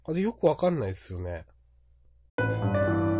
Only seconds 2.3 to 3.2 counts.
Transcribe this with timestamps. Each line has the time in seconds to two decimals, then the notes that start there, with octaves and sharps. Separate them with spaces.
2.38 A1 B4
2.62 G2
2.74 D5
2.88 E3